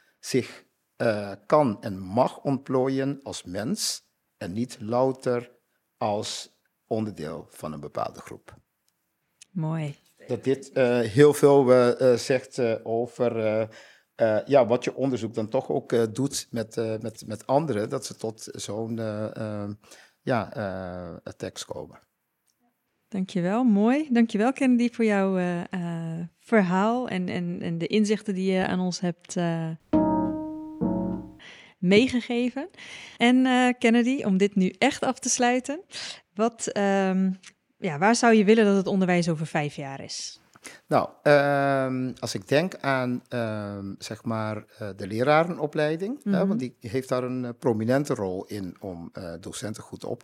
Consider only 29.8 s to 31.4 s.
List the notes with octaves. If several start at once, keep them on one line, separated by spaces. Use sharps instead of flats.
B1 A2 F#3 C#4 D#4 E4
B1 A2 F#3 C#4 E4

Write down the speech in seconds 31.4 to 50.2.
meegegeven. En uh, Kennedy, om dit nu echt af te sluiten, wat, um, ja, waar zou je willen dat het onderwijs over vijf jaar is? Nou, um, als ik denk aan um, zeg maar uh, de lerarenopleiding, Mhm. hè, want die heeft daar een uh, prominente rol in om uh, docenten goed op